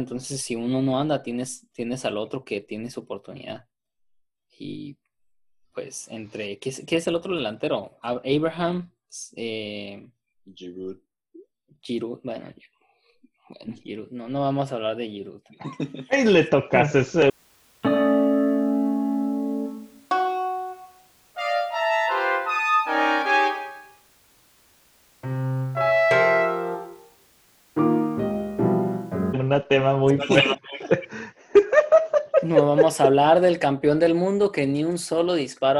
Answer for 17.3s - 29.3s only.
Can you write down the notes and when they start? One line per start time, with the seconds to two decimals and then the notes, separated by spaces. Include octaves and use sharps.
17.85 A3 C#4 D5 D#6
20.11 F#4
21.36 D5 D#5 F5
21.72 E5 A5 A#5
22.09 F4 G4 B4 C5
22.46 A5 D#6
22.86 C#4 D#4 A#4 D5 G5 G#5
23.24 D#4 G4 G#4 C#5 G#5
25.23 C3
25.77 C#5 E5 G#5
26.11 F3 G4 A#4
27.76 D#3 A#3 F4 A#4 D6
28.17 C#2 G4 D#5
28.59 B2 E3 F3 G3
29.12 F#2 G#3